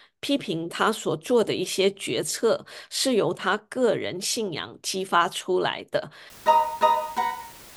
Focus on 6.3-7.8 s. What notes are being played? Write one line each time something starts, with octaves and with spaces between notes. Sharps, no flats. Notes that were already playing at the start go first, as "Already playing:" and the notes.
B4 D#5 A#5 D#6
B4 D#5 A#5 D#6
B4 F#5 A#5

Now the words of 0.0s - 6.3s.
批评他所做的一些决策是由他个人信仰激发出来的。